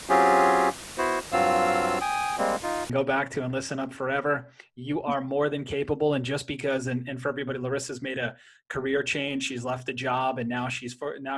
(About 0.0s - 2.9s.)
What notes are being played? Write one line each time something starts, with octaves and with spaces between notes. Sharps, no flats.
F#3 C4 C#4 F4 G4 G#4
B3 E4 F#4 C5
G2 F#3 C4 F4 F5 E6
G5 G#5 D#6
G3 G#3 A#3 C4
D#4 F4